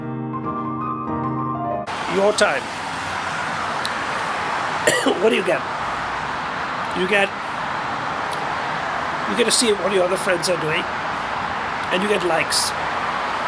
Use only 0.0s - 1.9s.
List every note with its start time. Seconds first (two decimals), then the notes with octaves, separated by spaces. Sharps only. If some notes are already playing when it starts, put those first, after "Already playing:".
Already playing: C3 D#3 A#3
0.33 C6
0.43 C3 D#3 A#3 D6
0.65 C6
0.81 D#6
0.87 D6
1.07 C3 D#3 A#3 A#5
1.24 C6
1.39 D6
1.55 F5
1.64 D5
1.71 G#3 D#5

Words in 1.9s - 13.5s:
your time. what do you get? You get you get to see what your other friends are doing, and you get likes.